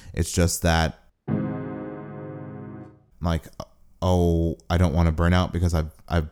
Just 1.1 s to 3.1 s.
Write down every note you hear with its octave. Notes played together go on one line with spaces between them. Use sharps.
D2 G#2 C3 E3 G#3 C4